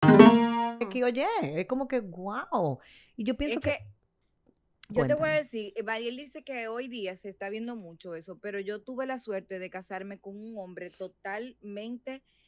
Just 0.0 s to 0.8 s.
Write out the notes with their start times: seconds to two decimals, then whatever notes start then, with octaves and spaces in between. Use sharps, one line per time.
0.03 D#3
0.08 G#3
0.14 G3
0.19 A3
0.25 A#3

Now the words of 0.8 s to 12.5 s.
X, oye, es como que, wow. Y yo pienso Es que, que yo te voy a decir, eh, Mariel dice que hoy día se está viendo mucho eso, pero yo tuve la suerte de casarme con un hombre totalmente